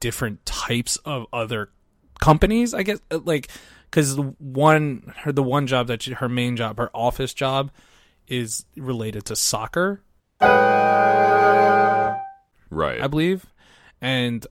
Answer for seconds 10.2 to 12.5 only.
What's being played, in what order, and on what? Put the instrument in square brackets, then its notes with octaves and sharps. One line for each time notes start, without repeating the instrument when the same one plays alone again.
[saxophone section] A2 F#3 G#3 [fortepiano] B4 F#5 [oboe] G5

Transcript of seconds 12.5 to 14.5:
right I believe, and